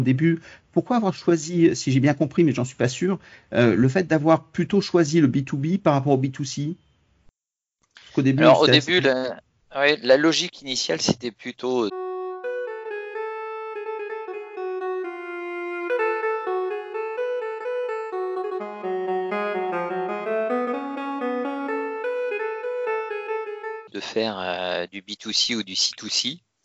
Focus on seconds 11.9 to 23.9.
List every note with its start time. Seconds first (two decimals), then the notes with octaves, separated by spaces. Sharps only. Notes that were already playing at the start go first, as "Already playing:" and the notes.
Already playing: F#4
12.44 B4
12.67 A4
12.85 A4
12.90 G#4
13.15 A4
13.75 G#4
13.86 A4
13.99 G#4
14.09 A4
14.28 F#4
14.33 G#4
14.57 F#4
14.81 F#4
15.04 F4
15.90 B4
15.99 A4
16.23 A4
16.47 F#4
16.70 G#4
16.94 A4
17.17 B4
17.42 A4
17.60 A4
17.65 B4
17.89 A4
18.12 F#4
18.36 F#4
18.44 G#4
18.51 F#4
18.60 G#3
18.83 F#3
19.07 F#3
19.31 G#3
19.54 F#3
19.72 F3
19.90 F#3
20.08 G#3
20.26 A3
20.50 B3
20.67 B3
20.73 C#4
20.97 C#4
21.21 B3
21.45 C#4
21.68 A4
22.04 B4
22.31 G#4
22.39 A4
22.63 B4
22.86 A4
23.10 G#4
23.28 A4
23.46 G#4
23.63 A4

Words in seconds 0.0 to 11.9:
début. Pourquoi avoir choisi, si j'ai bien compris, mais j'en suis pas sûr, le fait d'avoir plutôt choisi le B2B par rapport au B2C au début, Alors, au début, la, logique initiale, c'était plutôt